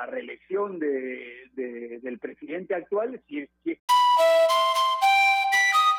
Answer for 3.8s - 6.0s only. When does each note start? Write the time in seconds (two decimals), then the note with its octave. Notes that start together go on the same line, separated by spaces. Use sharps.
3.89 B5
4.18 E5
4.49 C6
4.75 C6
5.02 G5
5.52 B6
5.73 D#6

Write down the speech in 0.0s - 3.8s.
reelección de, de- del presidente actual, si, si es